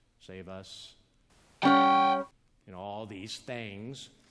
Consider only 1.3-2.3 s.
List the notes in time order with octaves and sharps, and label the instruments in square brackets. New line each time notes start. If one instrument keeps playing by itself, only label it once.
[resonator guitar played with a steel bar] G3 C#4 C#5 [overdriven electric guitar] F#5 G5